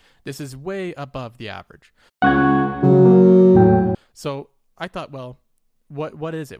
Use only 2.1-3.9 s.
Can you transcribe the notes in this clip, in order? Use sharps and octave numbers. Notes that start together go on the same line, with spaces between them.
C#2 F#5 C#6 G#6
C#3 F#3
A#3
E2 A2 G5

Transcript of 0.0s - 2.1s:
This is way above the average.